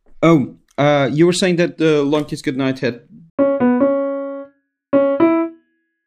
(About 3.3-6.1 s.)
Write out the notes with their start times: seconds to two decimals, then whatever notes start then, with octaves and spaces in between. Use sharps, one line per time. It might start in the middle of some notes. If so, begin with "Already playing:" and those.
3.39 C#4
3.60 B3
3.80 C#4
4.93 C#4
5.20 E4